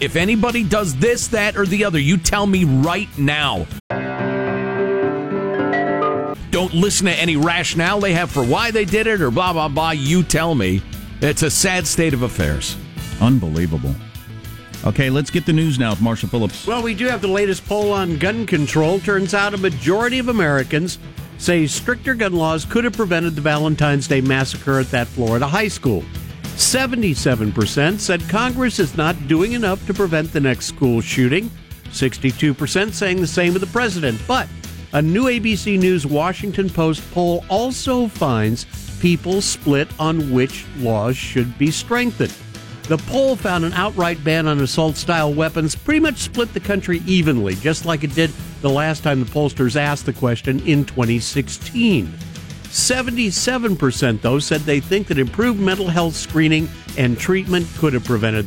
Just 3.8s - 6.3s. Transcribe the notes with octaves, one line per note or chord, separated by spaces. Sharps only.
C2 D5
C3 G3
C2
C3 G3
D3
G3 D4
D5
D3 C5
F5
G3 D4 D5
A4
D3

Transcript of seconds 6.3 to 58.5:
Don't listen to any rationale they have for why they did it or blah, blah, blah. You tell me. It's a sad state of affairs. Unbelievable. Okay, let's get the news now with Marshall Phillips. Well, we do have the latest poll on gun control. Turns out a majority of Americans say stricter gun laws could have prevented the Valentine's Day massacre at that Florida high school. 77% said Congress is not doing enough to prevent the next school shooting. 62% saying the same of the president. But a new ABC News Washington Post poll also finds people split on which laws should be strengthened. The poll found an outright ban on assault style weapons pretty much split the country evenly, just like it did the last time the pollsters asked the question in 2016. 77%, though, said they think that improved mental health screening and treatment could have prevented